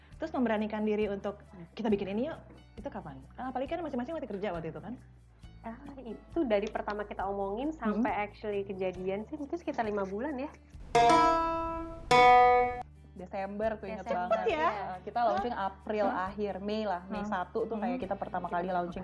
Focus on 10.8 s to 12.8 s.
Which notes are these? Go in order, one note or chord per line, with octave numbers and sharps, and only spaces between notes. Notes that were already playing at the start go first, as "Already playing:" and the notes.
A#3
E4
B3